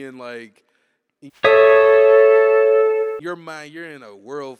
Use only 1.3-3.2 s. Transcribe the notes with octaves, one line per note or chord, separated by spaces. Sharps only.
A4 C#5 E5 D#6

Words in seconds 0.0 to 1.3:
in like in